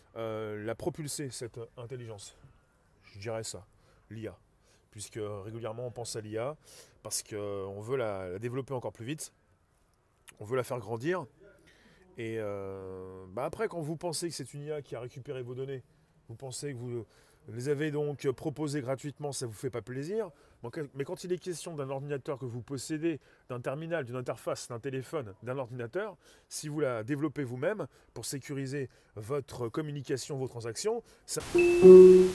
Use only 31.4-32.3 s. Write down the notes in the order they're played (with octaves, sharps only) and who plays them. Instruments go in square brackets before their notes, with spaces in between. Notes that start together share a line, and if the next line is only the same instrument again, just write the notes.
[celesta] F4 E7
[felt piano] F#3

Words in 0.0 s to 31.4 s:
euh, la propulser, cette intelligence. Je dirais ça, l'IA. Puisque régulièrement on pense à l'IA parce qu'on veut la, développer encore plus vite, on veut la faire grandir. Et euh, bah après, quand vous pensez que c'est une IA qui a récupéré vos données, vous pensez que vous les avez donc proposés gratuitement, ça ne vous fait pas plaisir. Mais quand il est question d'un ordinateur que vous possédez, d'un terminal, d'une interface, d'un téléphone, d'un ordinateur, si vous la développez vous-même pour sécuriser votre communication, vos transactions, ça